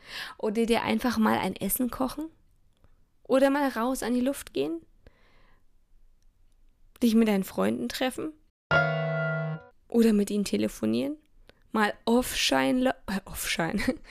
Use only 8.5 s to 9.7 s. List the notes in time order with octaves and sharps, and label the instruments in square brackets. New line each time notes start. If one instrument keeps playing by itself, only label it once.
[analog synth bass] D#3 [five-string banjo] B3 C#5 F5 [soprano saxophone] E5 [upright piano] F6